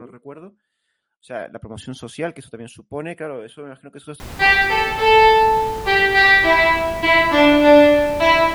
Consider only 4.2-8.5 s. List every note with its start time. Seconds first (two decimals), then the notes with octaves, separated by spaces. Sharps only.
4.40 G4
4.69 A4
4.97 A4
5.86 G4
6.15 G4
6.44 E4
7.02 E4
7.32 D4
7.61 D4
8.20 E4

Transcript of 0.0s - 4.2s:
recuerdo. O sea, la promoción social, que eso también supone, claro, eso me imagino que esos